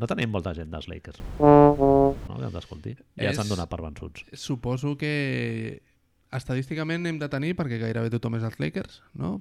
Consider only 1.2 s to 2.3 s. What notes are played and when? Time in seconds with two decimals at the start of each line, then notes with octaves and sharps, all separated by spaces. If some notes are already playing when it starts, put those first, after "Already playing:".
1.41 D3
1.79 C#3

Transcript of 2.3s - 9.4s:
no?, que ens escolti. Ja s'han donat per vençuts. Suposo que estadísticament hem de tenir, perquè gairebé tothom és als Lakers, no?